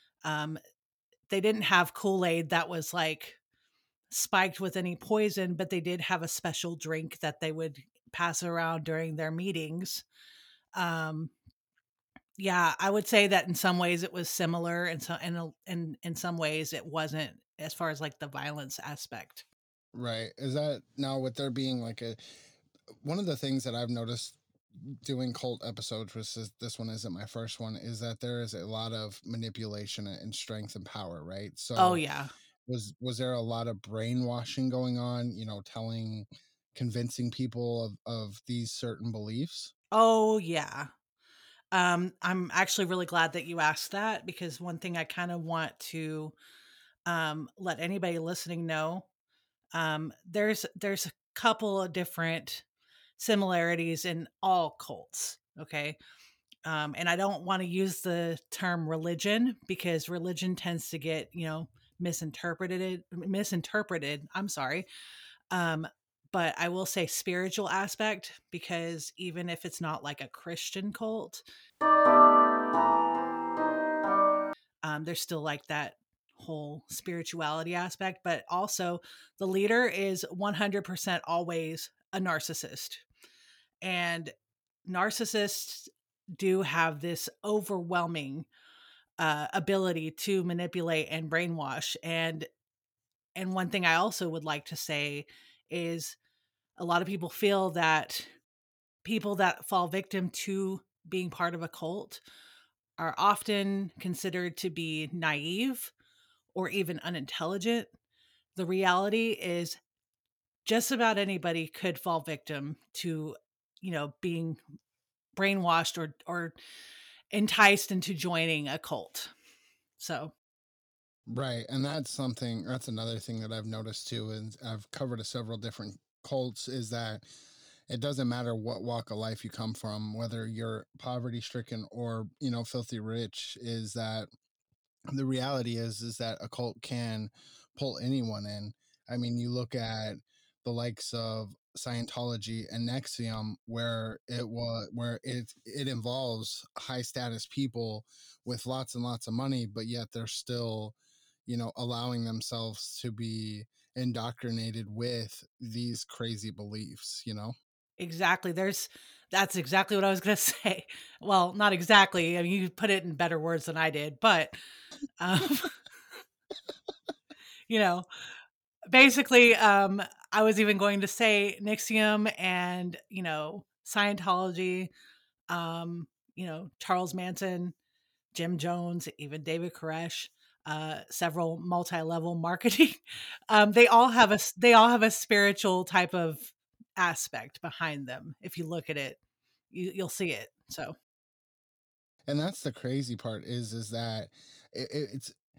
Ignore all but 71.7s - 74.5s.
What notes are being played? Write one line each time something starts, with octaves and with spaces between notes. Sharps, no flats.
D#4 D5
A3 B3 G4 B4
E3 B4 A#5
C5
D#4 C5
G3 F#5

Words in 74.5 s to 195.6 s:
um there's still like that whole spirituality aspect but also the leader is 100% always a narcissist. And narcissists do have this overwhelming uh, ability to manipulate and brainwash and and one thing I also would like to say is a lot of people feel that people that fall victim to being part of a cult are often considered to be naive or even unintelligent. The reality is just about anybody could fall victim to, you know, being brainwashed or or enticed into joining a cult. So Right. And that's something, that's another thing that I've noticed too. And I've covered several different cults is that it doesn't matter what walk of life you come from, whether you're poverty stricken or, you know, filthy rich, is that the reality is, is that a cult can pull anyone in. I mean, you look at the likes of Scientology and NXIVM, where it was where it it involves high status people with lots and lots of money, but yet they're still you know, allowing themselves to be indoctrinated with these crazy beliefs, you know? Exactly. There's that's exactly what I was to say. Well, not exactly. I mean, you put it in better words than I did, but um you know, basically, um, I was even going to say NXIVM and you know Scientology, um, you know Charles Manson, Jim Jones, even David Koresh, uh, several multi-level marketing. Um, they all have a they all have a spiritual type of aspect behind them. If you look at it, you, you'll see it. So, and that's the crazy part is is that it, it's